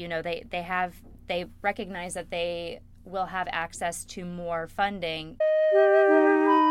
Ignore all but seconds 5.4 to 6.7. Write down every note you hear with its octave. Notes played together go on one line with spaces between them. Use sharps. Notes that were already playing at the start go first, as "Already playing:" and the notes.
Already playing: D#5
G4
D#4
B5